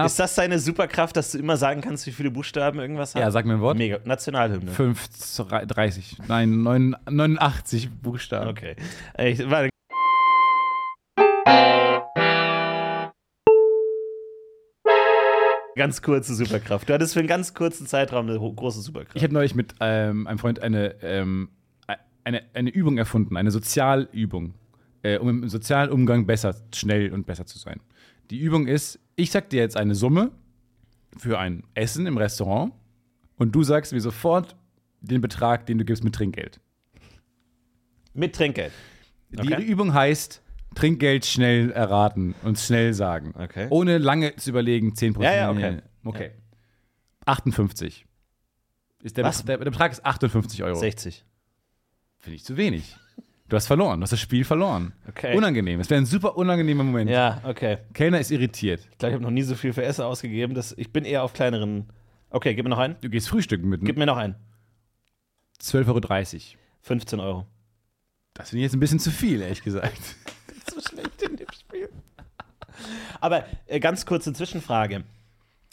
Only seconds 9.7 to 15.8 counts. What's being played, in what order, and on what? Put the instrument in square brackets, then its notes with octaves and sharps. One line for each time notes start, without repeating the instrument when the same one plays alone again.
[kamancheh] C6
[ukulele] G4 G#4 A5
[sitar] B2 A#3 C4 [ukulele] F5 G#5 A#5
[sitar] E3 G3 A#3
[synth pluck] A4
[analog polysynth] G#4 A4 C5 E5 G#5 A#5